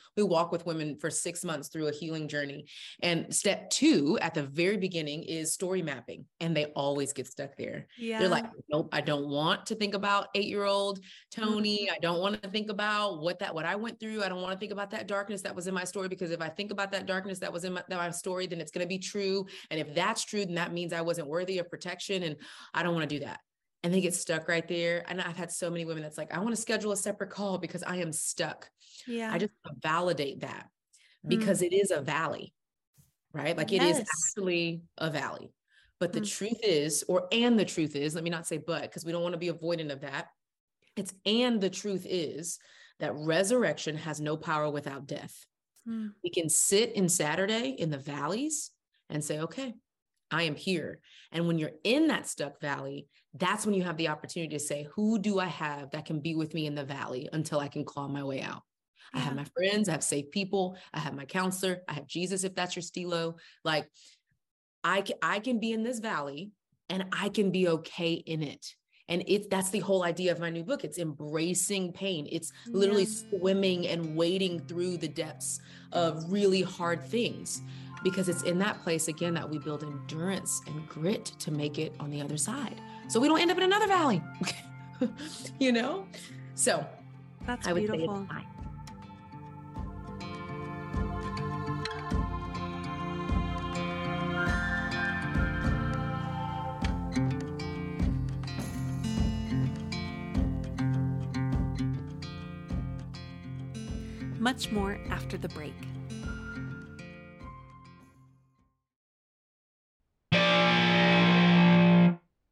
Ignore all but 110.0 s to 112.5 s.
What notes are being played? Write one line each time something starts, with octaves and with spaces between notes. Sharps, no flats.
F3 D5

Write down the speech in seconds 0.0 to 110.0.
We walk with women for six months through a healing journey. And step two at the very beginning is story mapping. And they always get stuck there. Yeah. They're like, nope, I don't want to think about eight year old Toni. Mm-hmm. I don't want to think about what that, what I went through. I don't want to think about that darkness that was in my story because if I think about that darkness that was in my, my story, then it's going to be true. And if that's true, then that means I wasn't worthy of protection. And I don't want to do that and they get stuck right there. And I've had so many women that's like, I want to schedule a separate call because I am stuck. Yeah. I just validate that because mm. it is a valley, right? Like yes. it is actually a valley. But the mm. truth is, or and the truth is, let me not say but, because we don't want to be avoidant of that. It's and the truth is that resurrection has no power without death. Mm. We can sit in Saturday in the valleys and say, okay, I am here. And when you're in that stuck valley, that's when you have the opportunity to say, who do I have that can be with me in the valley until I can claw my way out? Yeah. I have my friends, I have safe people, I have my counselor, I have Jesus if that's your stilo. Like I can, I can be in this valley and I can be okay in it. And it's that's the whole idea of my new book. It's embracing pain. It's literally yeah. swimming and wading through the depths of really hard things because it's in that place again that we build endurance and grit to make it on the other side. So we don't end up in another valley. you know? So that's I would beautiful. Say Much more after the break.